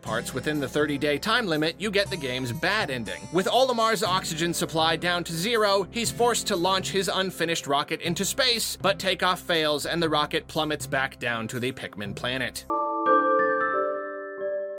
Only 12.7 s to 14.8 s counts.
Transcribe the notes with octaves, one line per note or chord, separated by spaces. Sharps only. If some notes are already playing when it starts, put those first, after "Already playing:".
Already playing: E4 A4 D5 A5 D6
D4 A4 C5 D6 G6
A6
G6
E6 A6
D4 G4 D5
G4 D5